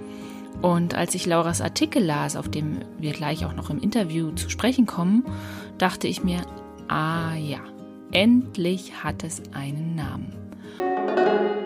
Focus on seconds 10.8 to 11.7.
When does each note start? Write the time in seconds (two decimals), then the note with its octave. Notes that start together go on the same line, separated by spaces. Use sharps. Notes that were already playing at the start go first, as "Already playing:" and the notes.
Already playing: C#4 F#4
10.97 G#3
11.08 F4
11.17 F#4
11.25 G#3 G#4